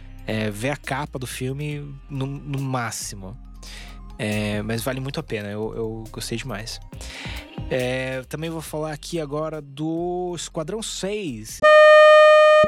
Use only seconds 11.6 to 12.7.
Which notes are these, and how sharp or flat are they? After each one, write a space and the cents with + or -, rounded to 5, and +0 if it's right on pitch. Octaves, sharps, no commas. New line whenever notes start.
D#5 -30